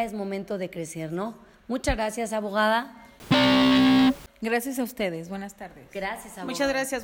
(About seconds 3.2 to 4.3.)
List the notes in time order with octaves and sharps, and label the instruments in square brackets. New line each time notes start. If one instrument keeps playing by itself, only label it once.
[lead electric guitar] C4 D5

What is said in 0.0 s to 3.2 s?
es momento de crecer, ¿no? Muchas gracias, abogada.